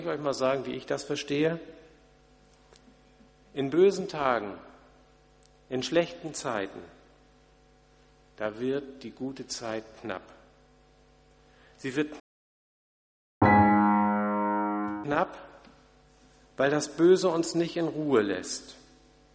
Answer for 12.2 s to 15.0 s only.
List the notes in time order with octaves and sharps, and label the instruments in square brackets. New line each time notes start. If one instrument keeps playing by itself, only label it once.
[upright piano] G#2 G#5 B6